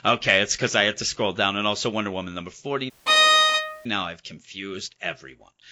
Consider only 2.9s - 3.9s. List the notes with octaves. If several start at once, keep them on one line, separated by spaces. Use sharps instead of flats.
D#5 D#6